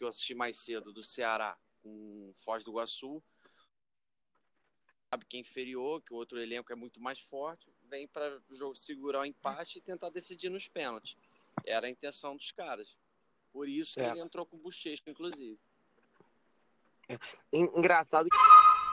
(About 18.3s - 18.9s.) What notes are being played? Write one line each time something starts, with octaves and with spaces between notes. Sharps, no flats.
D#6
C6
E6
D#6